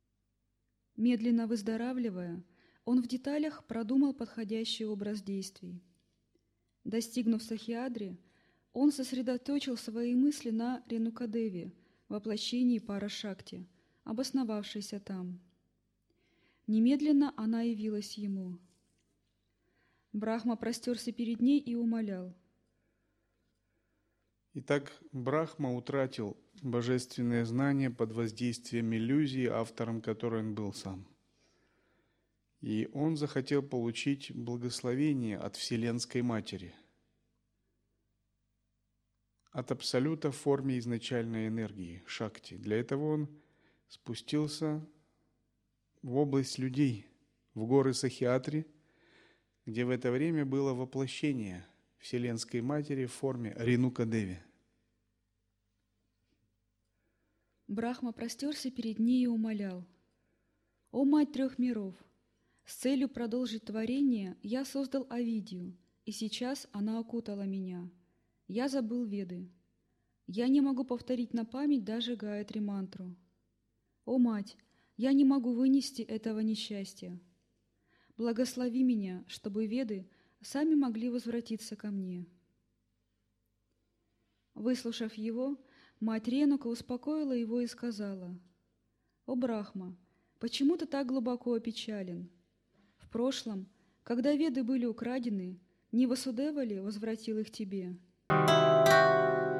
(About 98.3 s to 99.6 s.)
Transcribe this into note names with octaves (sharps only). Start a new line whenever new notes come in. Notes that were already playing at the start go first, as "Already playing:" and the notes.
Already playing: C3 D#3 G3 C4 F#4
E4
F#4 G4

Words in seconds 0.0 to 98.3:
Медленно выздоравливая, он в деталях продумал подходящий образ действий. Достигнув Сахиадри, он сосредоточил свои мысли на Ренукадеве, воплощении Парашакти, обосновавшейся там. Немедленно она явилась ему. Брахма простерся перед ней и умолял. Итак, Брахма утратил божественное знание под воздействием иллюзии, автором которой он был сам– и он захотел получить благословение от Вселенской Матери, от Абсолюта в форме изначальной энергии, шакти. Для этого он спустился в область людей, в горы Сахиатри, где в это время было воплощение Вселенской Матери в форме Ринука Деви. Брахма простерся перед ней и умолял, «О Мать трех миров! С целью продолжить творение я создал Авидию, и сейчас она окутала меня. Я забыл Веды. Я не могу повторить на память даже Гаятри мантру. О, Мать, я не могу вынести этого несчастья. Благослови меня, чтобы Веды сами могли возвратиться ко мне. Выслушав его, мать Ренука успокоила его и сказала, «О, Брахма, почему ты так глубоко опечален? В прошлом, когда веды были украдены, не Васудева ли возвратил их тебе?